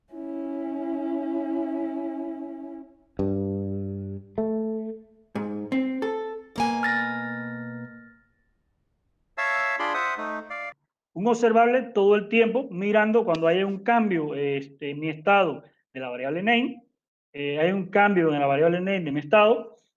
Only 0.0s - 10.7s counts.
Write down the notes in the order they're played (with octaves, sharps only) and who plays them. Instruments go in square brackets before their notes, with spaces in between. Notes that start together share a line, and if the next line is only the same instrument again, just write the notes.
[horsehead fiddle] C#4 E4
[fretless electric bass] G2
A3
[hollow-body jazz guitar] G#2
C4
A4
[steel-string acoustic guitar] B2 A#3 G#5
[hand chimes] F6 A6 A#6
[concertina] C#5 E5 F5 A5 E6
D4 F4 G#4 D5 B5 C6
C5 E5 F#5 D#6
A3 D#4
D5 F5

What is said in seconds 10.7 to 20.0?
un observable todo el tiempo mirando cuando hay un cambio este, en mi estado de la variable name, eh, hay un cambio en la variable name de mi estado,